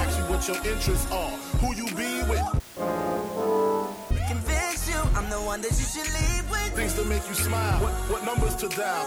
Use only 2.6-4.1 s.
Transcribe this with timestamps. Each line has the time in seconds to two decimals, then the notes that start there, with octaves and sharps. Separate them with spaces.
2.77 A1 F#2 F3 G#3 D4 C5
3.36 G2 G#3 B3 E4 A4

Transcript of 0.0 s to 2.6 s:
Ask you what your interests are, who you be with,